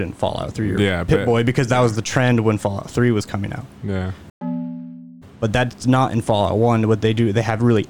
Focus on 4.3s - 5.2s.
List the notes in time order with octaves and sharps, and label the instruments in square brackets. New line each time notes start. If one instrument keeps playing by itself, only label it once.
[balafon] F3 B3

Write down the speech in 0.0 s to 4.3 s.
in Fallout 3 or Yeah, Pip-Boy because that was the trend when Fallout 3 was coming out. Yeah.